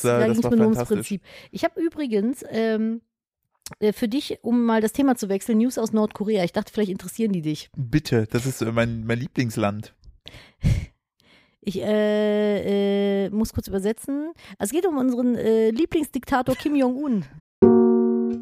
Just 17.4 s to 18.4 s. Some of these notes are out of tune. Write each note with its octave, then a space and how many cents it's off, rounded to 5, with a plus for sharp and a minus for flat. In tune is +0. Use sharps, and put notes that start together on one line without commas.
A#3 +0 F#4 +10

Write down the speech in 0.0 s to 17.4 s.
ist, war- da das ging es mir nur ums. Prinzip. Ich habe übrigens ähm, äh, für dich, um mal das Thema zu wechseln, News aus Nordkorea. Ich dachte, vielleicht interessieren die dich. Bitte, das ist mein, mein Lieblingsland. Ich äh, äh, muss kurz übersetzen. Es geht um unseren äh, Lieblingsdiktator Kim Jong-un.